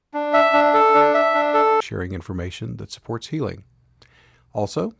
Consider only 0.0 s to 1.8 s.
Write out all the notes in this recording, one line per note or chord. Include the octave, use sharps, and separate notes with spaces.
D4
E5
D4
A4
D4
E5
D4
A4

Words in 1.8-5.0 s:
sharing information that supports healing. Also,